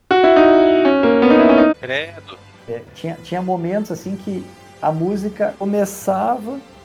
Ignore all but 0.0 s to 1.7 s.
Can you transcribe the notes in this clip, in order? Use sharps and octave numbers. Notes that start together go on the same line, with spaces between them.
F#4
E4
D#4
C#4
A#3
B3
D#4
E4
C#4
D#4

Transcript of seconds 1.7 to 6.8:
Credo. É, tinha, tinha momentos assim que a música começava,